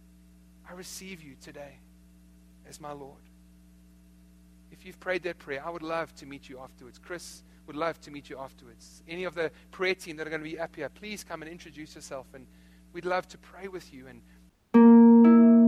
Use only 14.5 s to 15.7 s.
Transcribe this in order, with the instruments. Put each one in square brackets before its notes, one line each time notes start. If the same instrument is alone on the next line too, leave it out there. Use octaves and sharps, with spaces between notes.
[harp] A#3
E4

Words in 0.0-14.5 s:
I receive you today as my Lord. If you've prayed that prayer, I would love to meet you afterwards. Chris would love to meet you afterwards. Any of the prayer team that are going to be up here, please come and introduce yourself. And we'd love to pray with you and,